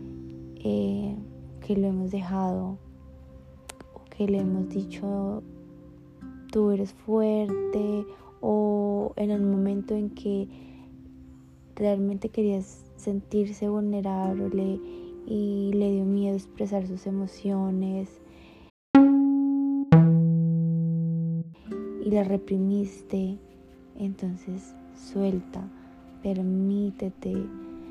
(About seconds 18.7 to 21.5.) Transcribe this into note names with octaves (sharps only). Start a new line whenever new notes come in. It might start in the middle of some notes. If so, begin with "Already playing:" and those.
C#4
E3